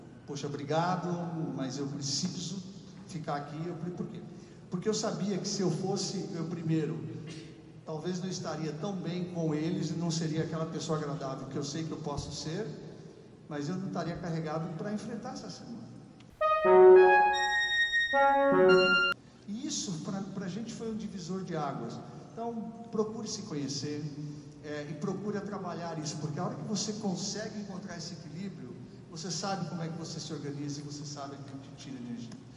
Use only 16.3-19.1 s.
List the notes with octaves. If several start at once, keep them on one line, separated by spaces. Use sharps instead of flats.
D#5
F#3
G#5
A#6
C#4
F#3
F6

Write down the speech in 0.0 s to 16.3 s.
Poxa, obrigado, mas eu preciso ficar aqui. Eu falei, por quê? Porque eu sabia que se eu fosse eu primeiro, talvez não estaria tão bem com eles e não seria aquela pessoa agradável que eu sei que eu posso ser, mas eu não estaria carregado para enfrentar essa semana.